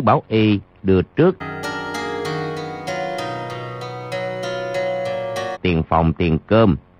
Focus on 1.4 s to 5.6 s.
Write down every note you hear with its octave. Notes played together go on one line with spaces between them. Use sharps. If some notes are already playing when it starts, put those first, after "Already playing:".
Already playing: F#2 D#3 G#4
D4 A#4
A#3 G#4
D#3 F#4
B3
F#3 F4
B2 D#4
B2
B3
F#3
B3 F4
F#3
A#2
A#2 F#4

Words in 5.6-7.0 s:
tiền phòng tiền cơm,